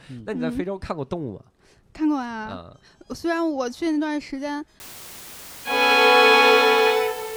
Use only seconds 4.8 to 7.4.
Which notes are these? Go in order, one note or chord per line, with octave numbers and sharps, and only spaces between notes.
B3 C#4 A4 B4 F#5 G#5